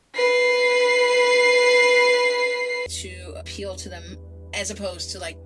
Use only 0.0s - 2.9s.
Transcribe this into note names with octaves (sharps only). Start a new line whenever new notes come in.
B4 C7